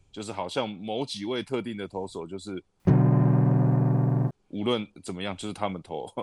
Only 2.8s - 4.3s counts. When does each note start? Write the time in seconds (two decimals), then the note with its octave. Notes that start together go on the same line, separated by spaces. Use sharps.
2.87 B2 D3 F#3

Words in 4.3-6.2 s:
无论怎么样，就是他们投